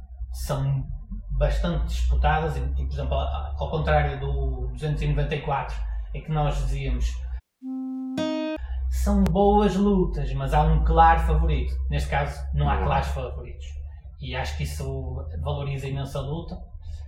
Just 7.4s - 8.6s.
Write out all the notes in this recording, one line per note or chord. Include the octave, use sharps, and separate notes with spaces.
C4
D#4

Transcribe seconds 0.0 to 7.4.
são bastante disputadas e, e, por exemplo, ao contrário do 294, em que nós dizíamos